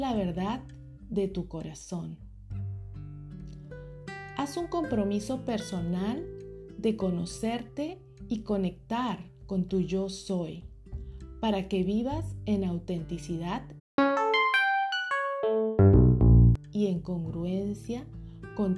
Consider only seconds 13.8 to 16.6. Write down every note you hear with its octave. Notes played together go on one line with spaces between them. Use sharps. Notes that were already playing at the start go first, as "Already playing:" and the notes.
C#4
A4
C6
G5
F#6
C#5
A3
G2
B1
A#1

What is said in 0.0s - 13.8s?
la verdad de tu corazón. Haz un compromiso personal de conocerte y conectar con tu yo soy para que vivas en autenticidad